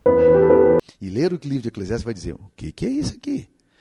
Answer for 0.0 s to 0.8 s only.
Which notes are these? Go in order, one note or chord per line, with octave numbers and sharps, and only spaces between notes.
E2 B3 B4
E3
G4
A4
E3 B3 B4